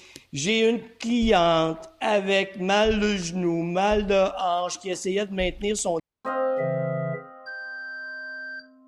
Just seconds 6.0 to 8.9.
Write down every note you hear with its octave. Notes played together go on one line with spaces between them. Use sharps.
C4 D#5 F5
C#3 E3 E5
G6